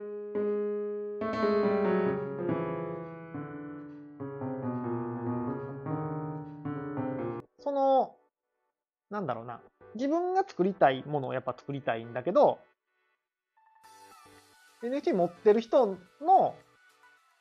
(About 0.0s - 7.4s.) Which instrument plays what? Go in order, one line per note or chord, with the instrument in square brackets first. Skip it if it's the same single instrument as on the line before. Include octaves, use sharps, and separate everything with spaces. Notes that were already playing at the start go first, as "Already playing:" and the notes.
Already playing: [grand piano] G#3
G#3
A3
A3
G#3
G3
F#3
C#3
F3
E3
D3
C#3
C3
B2
A#2
A#2
B2
C#3
C#3
D#3
D3
D3
C#3
C3
A#2